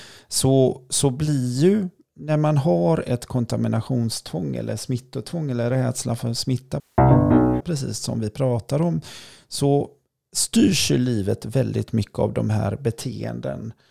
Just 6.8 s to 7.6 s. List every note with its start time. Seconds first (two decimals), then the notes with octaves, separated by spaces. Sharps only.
6.98 C2
7.11 G1
7.30 B1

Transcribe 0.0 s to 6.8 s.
så, så blir ju när man har ett kontaminationstvång eller smittotvång eller rädsla för smitta